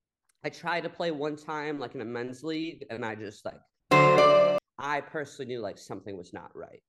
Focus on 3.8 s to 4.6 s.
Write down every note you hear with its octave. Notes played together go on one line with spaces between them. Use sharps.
D3 F#3 A3 C5
D5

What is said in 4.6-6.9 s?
I personally knew like something was not right.